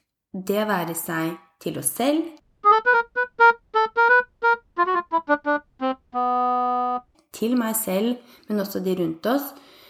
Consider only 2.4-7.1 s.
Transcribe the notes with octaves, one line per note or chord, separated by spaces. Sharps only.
G#4
A4
B4
A#4
B4
A#4
A4
A#4
B4
A#4
F4
F#4
F4
E4
D4
D4
C4
B3